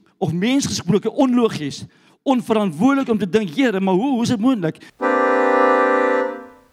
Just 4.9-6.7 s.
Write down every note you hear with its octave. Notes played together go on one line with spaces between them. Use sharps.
A#3 C4 D4 G4 B4